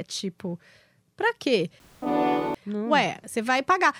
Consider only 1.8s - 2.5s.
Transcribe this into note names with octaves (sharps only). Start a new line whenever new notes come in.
E2 D3 F#3 B3 D4